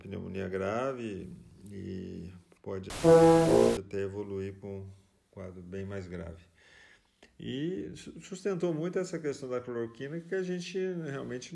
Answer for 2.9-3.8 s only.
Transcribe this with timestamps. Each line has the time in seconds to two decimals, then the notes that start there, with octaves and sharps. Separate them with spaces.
3.04 E3
3.44 A#1